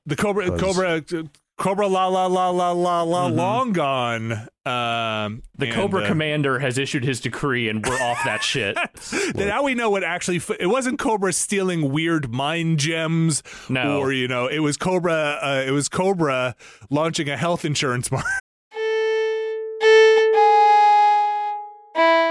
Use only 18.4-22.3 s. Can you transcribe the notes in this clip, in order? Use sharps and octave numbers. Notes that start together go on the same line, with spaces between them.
A4
A4
G#4
E4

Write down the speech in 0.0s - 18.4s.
The Cobra, Because- Cobra, Cobra, la la la la la la, Mhm. long gone. Um, The and, Cobra uh, Commander has issued his decree, and we're off that shit. Now we know what actually. f- It wasn't Cobra stealing weird mind gems, No. or you know, it was Cobra. Uh, it was Cobra launching a health insurance mar-